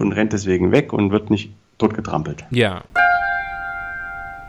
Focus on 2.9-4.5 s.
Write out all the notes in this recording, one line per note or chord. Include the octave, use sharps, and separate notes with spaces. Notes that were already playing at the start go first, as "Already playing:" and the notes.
F5 G5